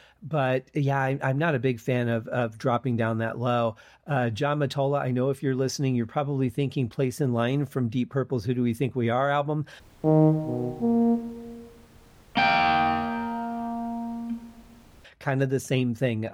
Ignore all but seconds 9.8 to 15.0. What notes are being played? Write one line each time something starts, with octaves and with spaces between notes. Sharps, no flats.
D#3
B2
A#3
A#3 G5